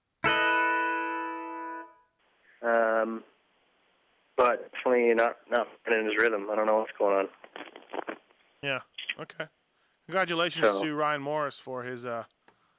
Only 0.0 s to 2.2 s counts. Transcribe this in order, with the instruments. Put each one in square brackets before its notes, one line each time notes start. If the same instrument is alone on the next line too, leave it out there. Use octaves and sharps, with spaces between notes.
[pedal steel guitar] E4 A4 B4 D#5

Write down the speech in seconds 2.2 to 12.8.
um, but definitely not not in his rhythm. I don't know what's going on. Yeah. Okay. Congratulations So- to Ryan Morais for his uh,